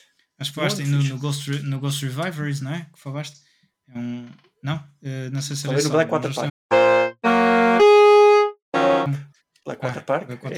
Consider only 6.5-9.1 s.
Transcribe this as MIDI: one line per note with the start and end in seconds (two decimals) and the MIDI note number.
6.72 7.04 46
6.72 7.04 72
7.25 7.75 54
7.25 7.75 58
7.80 8.44 68
8.74 9.02 51
8.74 9.02 53
8.74 9.02 54
8.74 9.02 61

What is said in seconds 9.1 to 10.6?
Um... Blackwater ah, Park Blackwater.